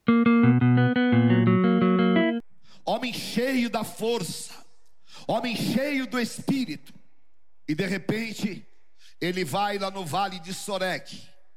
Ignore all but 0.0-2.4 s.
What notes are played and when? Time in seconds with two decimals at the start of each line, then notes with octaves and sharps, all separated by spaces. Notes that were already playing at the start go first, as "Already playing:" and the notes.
0.08 A#3
0.26 A#3
0.43 B2
0.61 B2
0.77 B3
0.96 B3
1.12 A#2
1.30 F#3
1.47 F#3
1.64 A#3
1.82 F#3
1.99 A#3
2.16 E4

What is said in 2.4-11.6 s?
homem cheio da força, homem cheio do espírito. E de repente, ele vai lá no vale de Sorek,